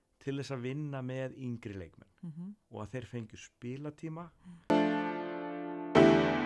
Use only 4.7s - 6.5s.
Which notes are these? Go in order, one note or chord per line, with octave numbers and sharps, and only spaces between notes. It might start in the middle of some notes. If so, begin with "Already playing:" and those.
Already playing: F3 A3 D4
E2 D3 A3 E4 G4